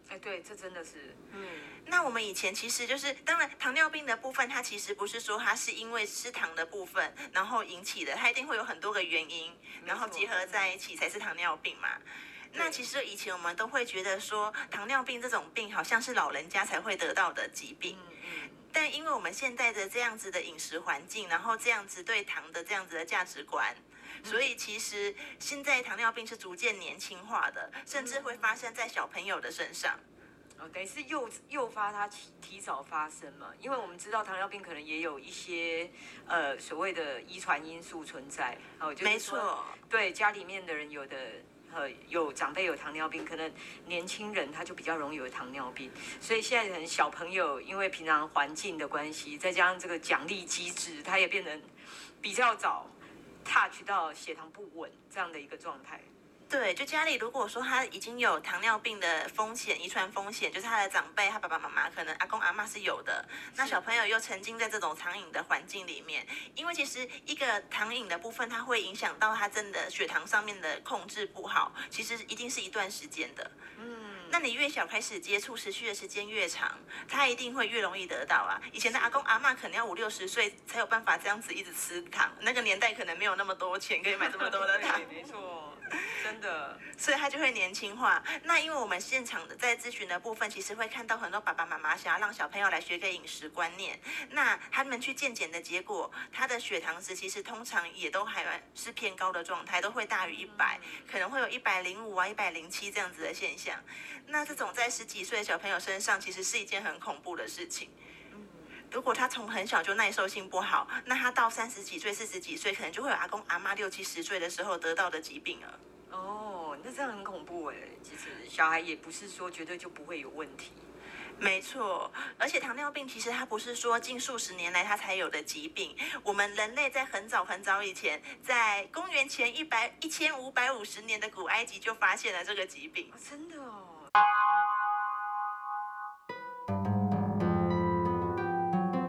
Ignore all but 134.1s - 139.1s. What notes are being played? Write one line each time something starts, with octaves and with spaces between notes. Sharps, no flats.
G#5 C6 C#6 D#6 F#6
B4
G2
G#2
E1
F2
B5
B3
F#4
G4
F#3
C4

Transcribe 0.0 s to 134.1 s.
哎，对，这真的是，嗯。那我们以前其实就是，当然糖尿病的部分，它其实不是说它是因为吃糖的部分然后引起的，它一定会有很多个原因，然后结合在一起才是糖尿病嘛。那其实以前我们都会觉得说，糖尿病这种病好像是老人家才会得到的疾病。嗯嗯。但因为我们现在的这样子的饮食环境，然后这样子对糖的这样子的价值观。所以其实现在糖尿病是逐渐年轻化的，甚至会发生在小朋友的身上。哦，等于是诱诱发它提提早发生嘛？因为我们知道糖尿病可能也有一些呃所谓的遗传因素存在。哦，就没错，对家里面的人有的呃有长辈有糖尿病，可能年轻人他就比较容易有糖尿病。所以现在很小朋友因为平常环境的关系，再加上这个奖励机制，他也变得比较早。Touch 到血糖不稳这样的一个状态，对，就家里如果说他已经有糖尿病的风险，遗传风险，就是他的长辈，他爸爸妈妈可能阿公阿妈是有的，那小朋友又沉浸在这种糖瘾的环境里面，因为其实一个糖瘾的部分，它会影响到他真的血糖上面的控制不好，其实一定是一段时间的，嗯。那你越小开始接触，持续的时间越长，他一定会越容易得到啊。以前的阿公阿嬷可能要五六十岁才有办法这样子一直吃糖，那个年代可能没有那么多钱可以买这么多的糖。没错，真的。所以他就会年轻化。那因为我们现场的在咨询的部分，其实会看到很多爸爸妈妈想要让小朋友来学个饮食观念。那他们去健检的结果，他的血糖值其实通常也都还是偏高的状态，都会大于一百，可能会有一百零五啊、一百零七这样子的现象。那这种在十几岁的小朋友身上，其实是一件很恐怖的事情。如果他从很小就耐受性不好，那他到三十几岁、四十几岁，可能就会有阿公阿妈六七十岁的时候得到的疾病了。哦，那这样很恐怖哎。其实小孩也不是说绝对就不会有问题。没错，而且糖尿病其实它不是说近数十年来它才有的疾病。我们人类在很早很早以前，在公元前一百一千五百五十年的古埃及就发现了这个疾病。哦，真的哦。